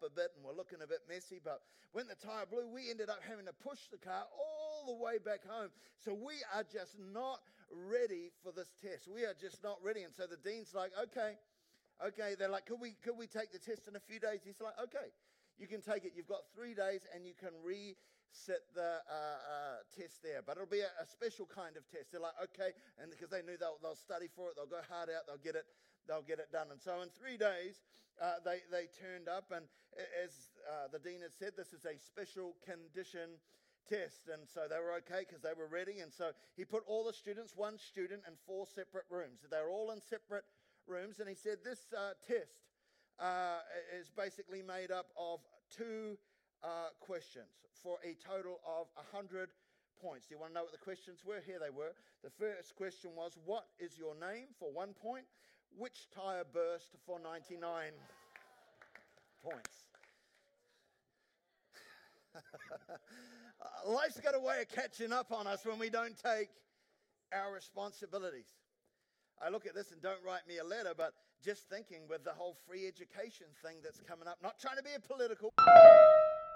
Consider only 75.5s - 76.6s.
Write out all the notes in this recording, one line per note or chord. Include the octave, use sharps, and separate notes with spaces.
E6
F5
E5
D#5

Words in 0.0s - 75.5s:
a bit and were looking a bit messy. But when the tire blew, we ended up having to push the car all the way back home. So we are just not ready for this test. We are just not ready. And so the dean's like, okay, okay. They're like, could we, could we take the test in a few days? He's like, okay, you can take it. You've got three days and you can reset the uh, uh, test there. But it'll be a, a, special kind of test. They're like, okay, and because they knew they'll, they'll study for it, they'll go hard out, they'll get it, they'll get it done. And so in three days, uh, they, they turned up, and as uh, the dean had said, this is a special condition test. And so they were okay because they were ready. And so he put all the students, one student, in four separate rooms. They were all in separate rooms. And he said, This uh, test uh, is basically made up of two uh, questions for a total of 100 points. Do you want to know what the questions were? Here they were. The first question was, What is your name for one point? Which tire burst for 99 points? Life's got a way of catching up on us when we don't take our responsibilities. I look at this and don't write me a letter, but just thinking with the whole free education thing that's coming up, not trying to be a political,